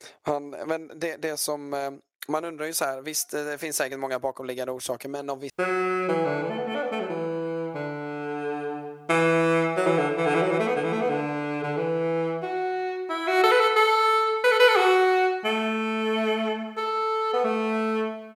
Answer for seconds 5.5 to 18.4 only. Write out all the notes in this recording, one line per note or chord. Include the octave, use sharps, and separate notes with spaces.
F#3
E3
D3
E3
A3
B3
A3
D4
B3
A3
F#3
E3
D3
E3
F#3
E3
D3
E3
D3
E3
F#3
E3
A3
B3
D3
E3
A3
B3
D3
D3
E3
F#4
E4
F#4
A4
B4
A4
A4
B4
A4
B4
A4
F#4
A3
A4
B3
A3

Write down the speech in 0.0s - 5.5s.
han, men det, det som eh, man undrar ju så här, visst det finns säkert många bakomliggande orsaker, men om vi